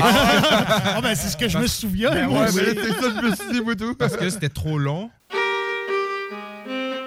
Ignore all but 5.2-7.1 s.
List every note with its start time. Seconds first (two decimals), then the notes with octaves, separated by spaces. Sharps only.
5.30 G4 A#4
5.88 G4
6.30 G#3
6.68 C4